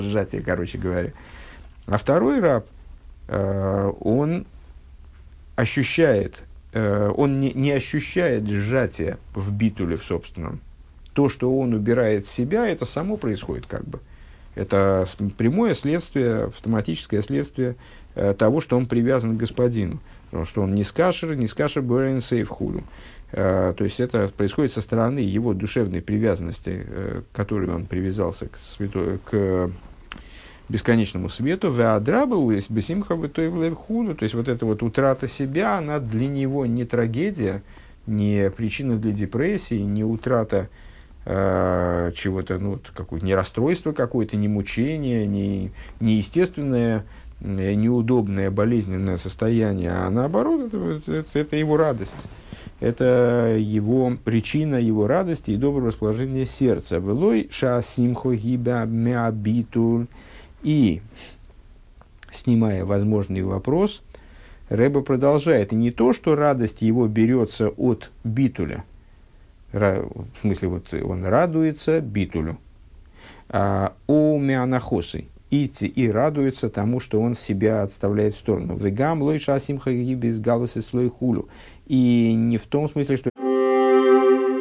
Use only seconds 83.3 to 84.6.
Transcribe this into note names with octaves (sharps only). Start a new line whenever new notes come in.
C4 G4